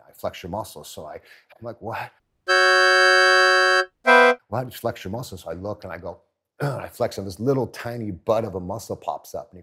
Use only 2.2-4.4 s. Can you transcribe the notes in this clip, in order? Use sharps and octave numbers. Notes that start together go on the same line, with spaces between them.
F#4 C#5 E6 G6
B3 B4 C5 E5 F5 G5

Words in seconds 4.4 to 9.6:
Why do you flex your muscle? So I look and I go, and I flex, and this little tiny bud of a muscle pops up, and he